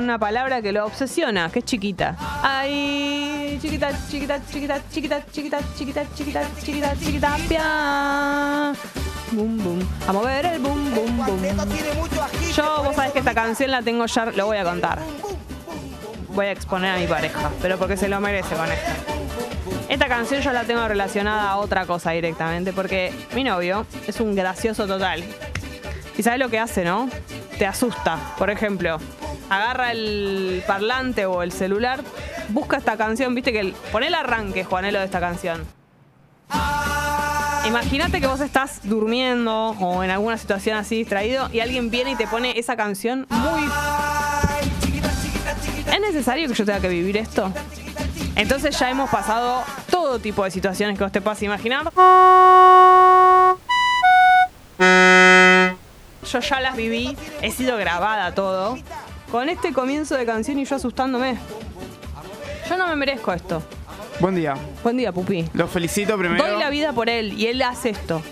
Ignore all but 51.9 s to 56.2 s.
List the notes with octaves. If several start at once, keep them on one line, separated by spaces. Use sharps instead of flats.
F#4
B5
F#5
F#3